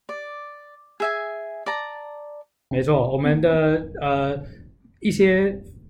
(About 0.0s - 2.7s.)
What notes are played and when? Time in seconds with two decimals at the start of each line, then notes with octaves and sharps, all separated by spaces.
0.09 D5
1.00 G#4 E5 G#5
1.66 D5 A5 A#5